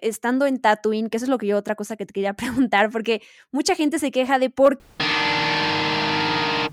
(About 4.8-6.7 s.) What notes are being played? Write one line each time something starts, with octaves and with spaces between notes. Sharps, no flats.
D#3 D4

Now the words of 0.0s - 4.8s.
estando en Tatooine, que eso es lo que yo otra cosa que te quería preguntar, porque mucha gente se queja de por